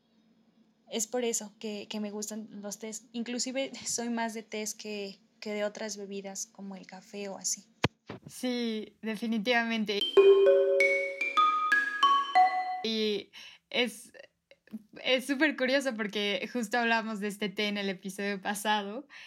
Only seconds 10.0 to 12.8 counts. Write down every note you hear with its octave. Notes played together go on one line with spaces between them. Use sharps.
G7
G4
C#5
C#7
D7
D#6
G#6
C#6
F#5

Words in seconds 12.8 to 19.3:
Y es, es súper curioso porque justo hablamos de este té en el episodio pasado